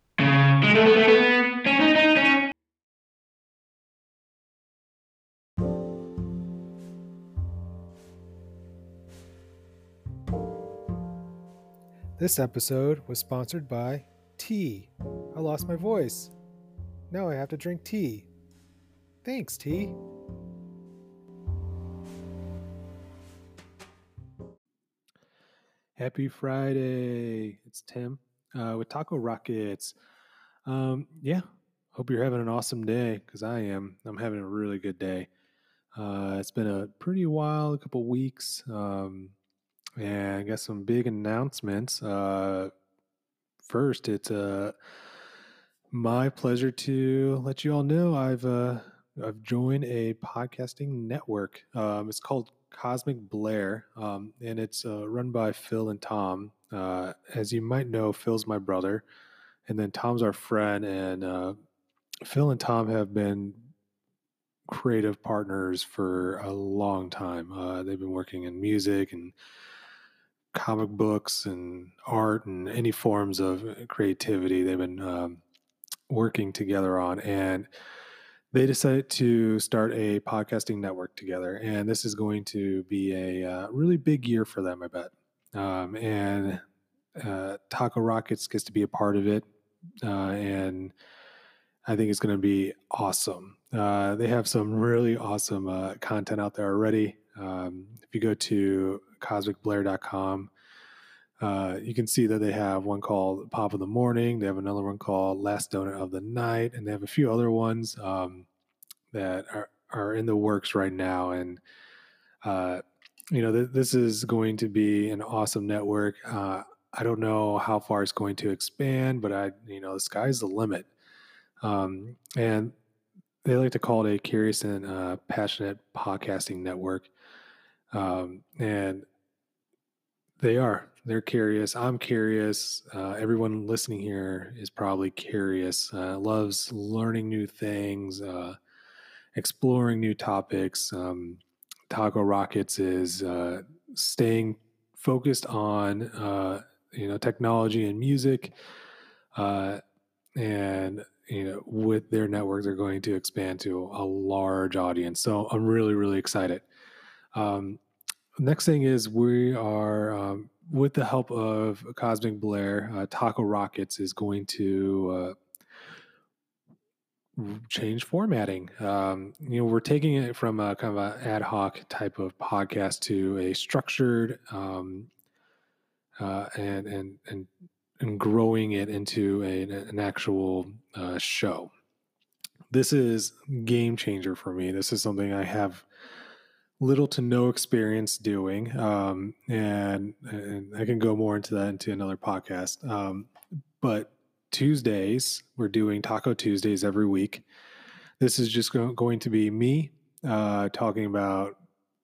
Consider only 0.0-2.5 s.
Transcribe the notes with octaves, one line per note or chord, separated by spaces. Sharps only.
C#3
G#3
A3
B3
A3
B3
C#4
D#4
D#4
C#4